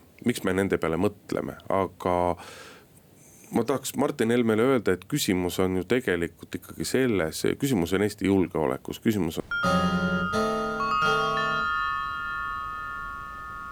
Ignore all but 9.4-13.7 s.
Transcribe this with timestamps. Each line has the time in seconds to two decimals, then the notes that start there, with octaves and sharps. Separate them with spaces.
9.51 F6
9.63 F2 C#3 F#3 C4 D#4 D#6
10.33 D#3 A3 C4 D#4
10.80 C#6
10.91 D#6
11.02 D#3 A3 C4 F6
11.37 A6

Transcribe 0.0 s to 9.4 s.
miks me nende peale mõtleme, aga ma tahaks Martin Helmele öelda, et küsimus on ju tegelikult ikkagi selles, küsimus on Eesti julgeolekus, küsimus